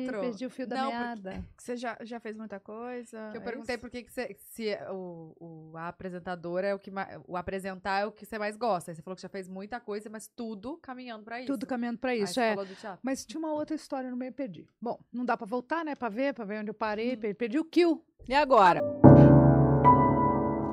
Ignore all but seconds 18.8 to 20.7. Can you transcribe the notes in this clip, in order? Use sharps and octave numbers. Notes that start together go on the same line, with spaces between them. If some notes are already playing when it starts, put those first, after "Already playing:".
Already playing: D5
D2 C#3 E3 B3 D4
B5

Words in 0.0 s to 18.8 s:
perdi, perdi o fio da Não, meada. Você já, já fez muita coisa? Eu é perguntei isso? por que, que você, se o, o a apresentadora é o que mais, o apresentar é o que você mais gosta. Aí você falou que já fez muita coisa, mas tudo caminhando pra isso. Tudo caminhando pra Aí isso, você é. falou do teatro. Mas tinha uma outra história no meio, perdi. Bom, não dá pra voltar, né? Pra ver, pra ver onde eu parei. Hum. per- Perdi o kill. E agora?